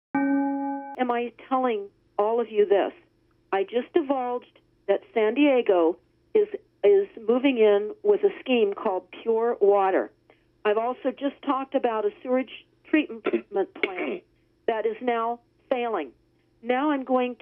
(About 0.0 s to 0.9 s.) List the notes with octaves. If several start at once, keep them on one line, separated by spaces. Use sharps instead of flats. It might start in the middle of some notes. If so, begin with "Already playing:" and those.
C#4